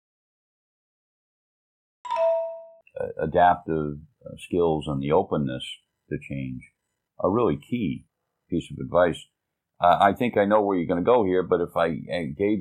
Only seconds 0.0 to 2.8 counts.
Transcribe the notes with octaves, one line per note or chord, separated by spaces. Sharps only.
B5
A#5
E5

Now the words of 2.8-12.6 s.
adaptive uh, skills and the openness to change are really key piece of advice. Uh, I think I know where you're going to go here, but if I gave